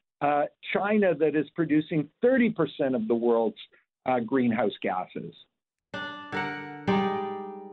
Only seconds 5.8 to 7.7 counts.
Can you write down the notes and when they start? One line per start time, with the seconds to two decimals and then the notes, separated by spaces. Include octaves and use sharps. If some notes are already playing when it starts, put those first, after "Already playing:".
5.94 D4
6.32 D3 A#4 F#5
6.87 G3 G#3 D#4 D5